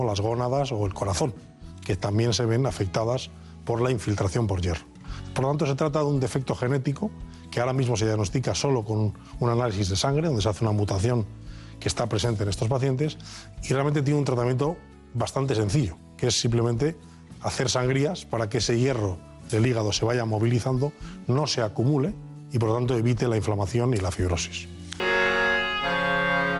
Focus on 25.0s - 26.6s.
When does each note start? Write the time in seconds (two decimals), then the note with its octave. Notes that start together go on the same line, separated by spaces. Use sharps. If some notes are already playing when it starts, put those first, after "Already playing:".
Already playing: A#2 F#3 G#4
25.83 C#3 F3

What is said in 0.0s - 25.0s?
las gónadas o el corazón, que también se ven afectadas por la infiltración por hierro. Por lo tanto, se trata de un defecto genético que ahora mismo se diagnostica solo con un análisis de sangre, donde se hace una mutación que está presente en estos pacientes, y realmente tiene un tratamiento bastante sencillo, que es simplemente hacer sangrías para que ese hierro del hígado se vaya movilizando, no se acumule y por lo tanto evite la inflamación y la fibrosis.